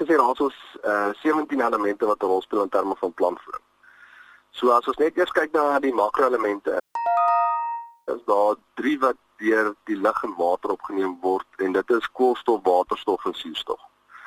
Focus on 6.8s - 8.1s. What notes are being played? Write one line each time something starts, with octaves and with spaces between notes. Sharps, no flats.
A#5
F5
D#6
A#5